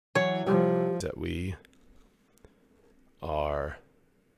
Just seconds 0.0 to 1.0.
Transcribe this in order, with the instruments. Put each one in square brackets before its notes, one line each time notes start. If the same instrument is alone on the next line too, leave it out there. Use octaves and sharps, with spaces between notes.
[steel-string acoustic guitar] E3 F#3 [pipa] C#5
[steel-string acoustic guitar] C3 [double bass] F3 [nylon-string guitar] G3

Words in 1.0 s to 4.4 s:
that we are